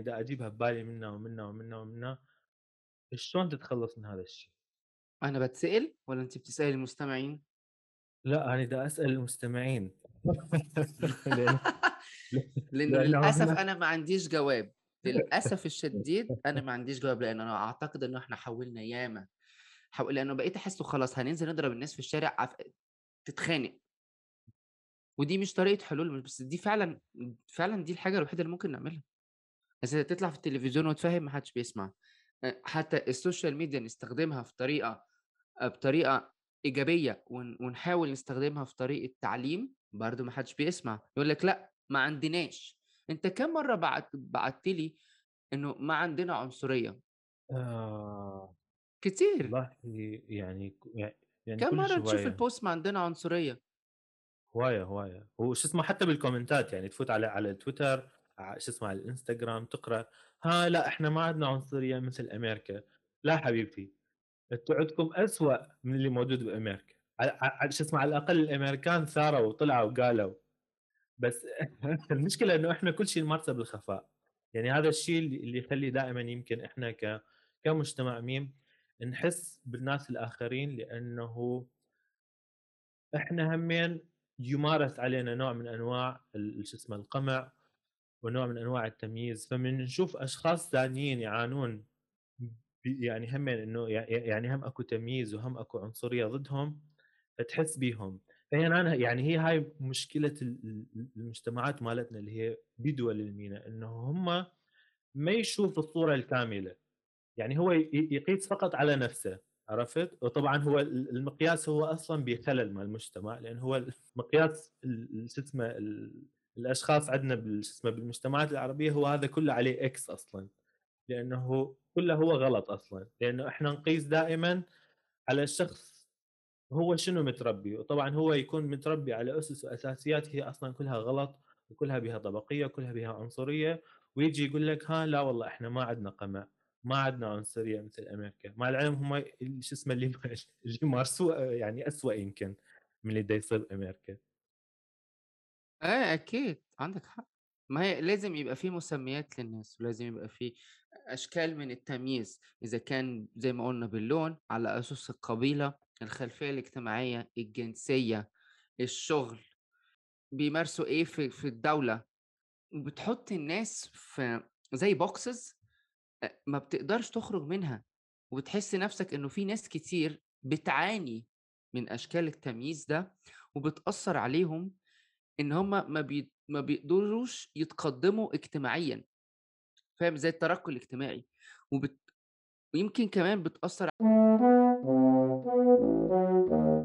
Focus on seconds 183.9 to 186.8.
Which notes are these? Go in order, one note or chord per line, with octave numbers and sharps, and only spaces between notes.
A3
B3
C3
B3
A1
F#3
D#2